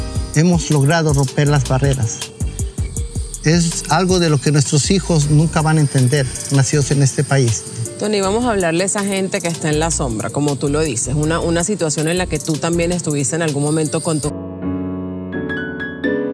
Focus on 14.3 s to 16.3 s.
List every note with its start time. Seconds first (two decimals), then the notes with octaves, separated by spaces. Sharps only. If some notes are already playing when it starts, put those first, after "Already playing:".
Already playing: F#2 E3 A3 C#4 E4
14.62 F#2 D3 F#3 C#4
15.32 E2 D3 F#3 C#4 G#6
15.49 G#6
15.57 F#6
15.80 G#6
16.04 C#3 G#3 B3 D4 A6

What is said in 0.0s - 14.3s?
hemos logrado romper las barreras es algo de lo que nuestros hijos nunca van a entender, nacidos en este país. Tony, vamos a hablarle a esa gente que está en la sombra, como tú lo dices, una, una situación en la que tú también estuviste en algún momento con tu